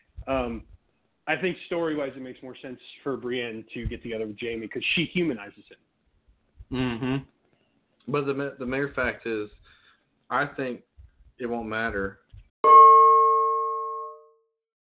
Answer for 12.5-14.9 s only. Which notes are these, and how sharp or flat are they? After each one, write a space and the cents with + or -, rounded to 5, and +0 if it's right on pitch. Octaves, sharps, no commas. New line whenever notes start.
A4 +40 D#5 -40 C#6 -40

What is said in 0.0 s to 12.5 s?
um, I think story-wise, it makes more sense for Brienne to get together with Jaime because she humanizes him. Mm-hmm. But the the mere fact is, I think it won't matter